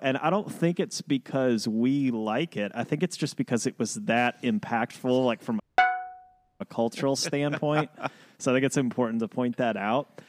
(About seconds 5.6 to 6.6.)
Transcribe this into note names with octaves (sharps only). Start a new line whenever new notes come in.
F#5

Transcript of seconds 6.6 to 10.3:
a cultural standpoint. so I think it's important to point that out.